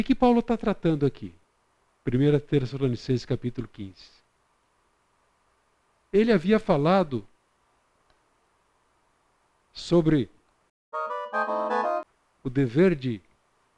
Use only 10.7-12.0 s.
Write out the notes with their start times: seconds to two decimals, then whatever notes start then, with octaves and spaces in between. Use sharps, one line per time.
10.93 A#4 C#5 D#5
11.09 B4 D5
11.33 A3 C5 D#5 G5 G#5
11.47 A3 C4 D#4 E4
11.70 A3 B3 B4 G#5 A5
11.83 D#4 F4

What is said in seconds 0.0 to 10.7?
que Paulo está tratando aqui? 1 Tessalonicenses capítulo 15. Ele havia falado sobre